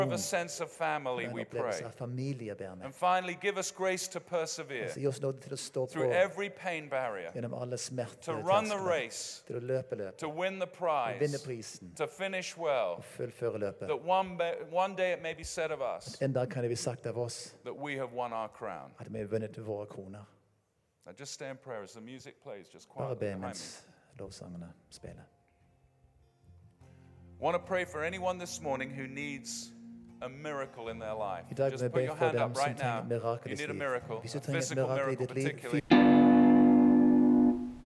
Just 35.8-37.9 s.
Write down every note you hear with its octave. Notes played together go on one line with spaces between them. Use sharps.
B3 D4 F4